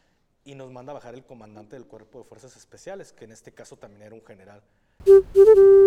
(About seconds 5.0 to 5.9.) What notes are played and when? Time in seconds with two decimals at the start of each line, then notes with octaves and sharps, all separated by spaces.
5.07 G4
5.36 G4
5.46 A4
5.55 G4